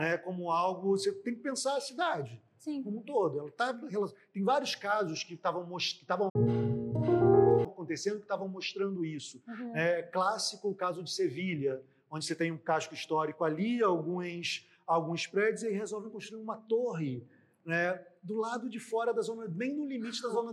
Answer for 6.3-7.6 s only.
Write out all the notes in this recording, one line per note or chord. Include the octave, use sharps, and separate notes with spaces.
A#2 G#4
A#2
A#2 D#4
F4
A#2 G4
G#4
A#4